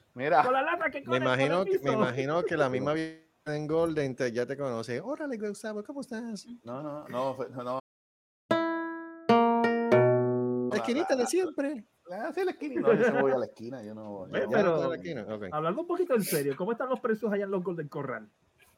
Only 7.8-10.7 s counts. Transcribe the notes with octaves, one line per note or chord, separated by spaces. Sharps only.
E4
A#3
A#4
B2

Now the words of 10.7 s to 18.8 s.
La esquinita de siempre. Ah, sí, la esquina. No, yo voy a la esquina, yo no. yo pero- está la esquina. Hablando un poquito en serio, ¿cómo están los precios allá en los Golden Corral?